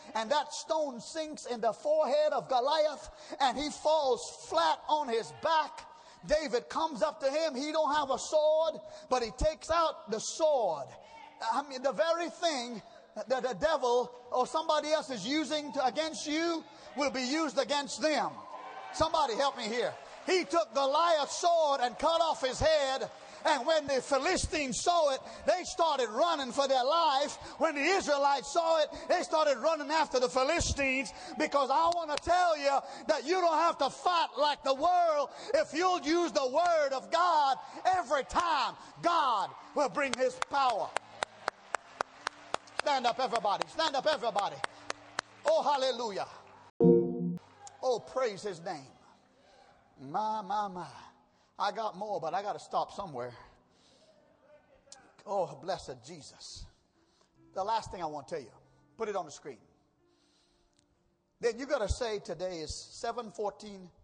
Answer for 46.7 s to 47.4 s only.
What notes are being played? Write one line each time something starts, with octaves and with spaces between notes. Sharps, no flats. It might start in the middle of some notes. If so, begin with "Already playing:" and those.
F3 B3 F4 A#4